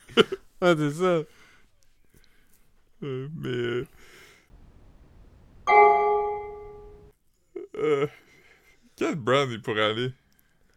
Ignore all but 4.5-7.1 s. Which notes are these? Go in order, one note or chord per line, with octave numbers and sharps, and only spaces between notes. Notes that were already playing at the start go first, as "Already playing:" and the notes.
G#4 A4 F5 F#5 G#5 D6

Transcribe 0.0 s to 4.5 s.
Ah, c'est ça. Euh, mais. Euh,